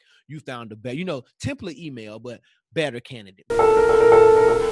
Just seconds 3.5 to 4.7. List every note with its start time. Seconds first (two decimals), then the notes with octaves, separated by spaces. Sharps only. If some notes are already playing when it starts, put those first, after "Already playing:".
Already playing: A#4
3.59 A4
3.77 A#4
3.89 A4
4.00 A#4
4.12 A4
4.36 A#4
4.48 A4